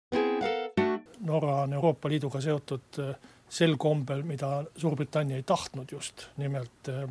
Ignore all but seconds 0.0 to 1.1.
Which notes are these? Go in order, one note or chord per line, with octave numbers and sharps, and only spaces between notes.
B3 C4 E4 G#4
A4 A#4 F5 F#5
A3 D4 F#4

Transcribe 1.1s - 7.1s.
Norra on Euroopa Liiduga seotud sel kombel, mida Suurbritannia ei tahtnud just, nimelt